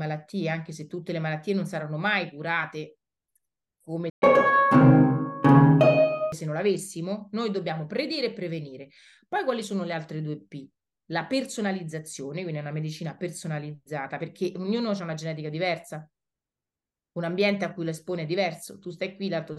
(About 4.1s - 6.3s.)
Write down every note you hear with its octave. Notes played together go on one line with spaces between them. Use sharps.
C#5
C#5
C#2 C3 D#3
D#2 C#3
D#5